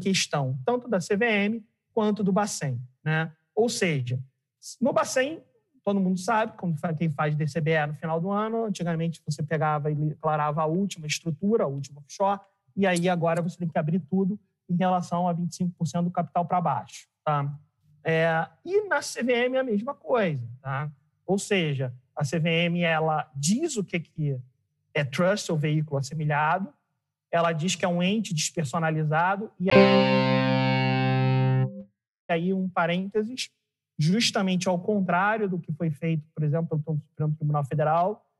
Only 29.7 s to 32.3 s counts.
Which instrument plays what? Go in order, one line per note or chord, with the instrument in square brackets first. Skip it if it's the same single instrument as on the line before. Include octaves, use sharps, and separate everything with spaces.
[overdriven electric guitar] C3 [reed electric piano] G3 C5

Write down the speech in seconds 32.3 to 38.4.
aí um parênteses, justamente ao contrário do que foi feito, por exemplo, pelo Supremo Tribunal Federal,